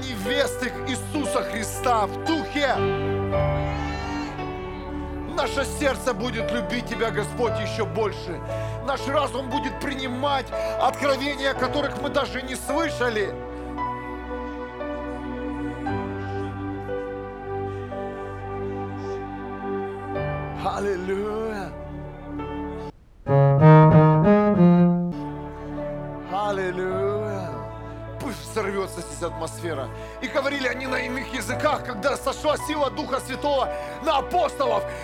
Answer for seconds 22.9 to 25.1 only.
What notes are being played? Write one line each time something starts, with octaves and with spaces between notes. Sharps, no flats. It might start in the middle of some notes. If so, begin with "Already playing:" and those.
C#3
D#3
D#3
G#3
F3